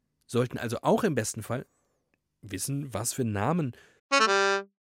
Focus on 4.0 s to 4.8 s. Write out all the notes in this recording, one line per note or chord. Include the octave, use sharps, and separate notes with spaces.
C#4
A3
G3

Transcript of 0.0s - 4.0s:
sollten also auch im besten Fall wissen, was für Namen